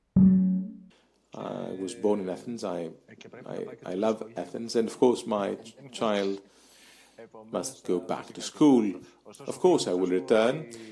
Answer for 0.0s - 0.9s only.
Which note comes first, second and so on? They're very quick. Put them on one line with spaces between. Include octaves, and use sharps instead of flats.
F#3 C#4 A3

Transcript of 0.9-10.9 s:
I was born in Athens. I, I, I love Athens. And of course, my child must go back to school. Of course, I will return.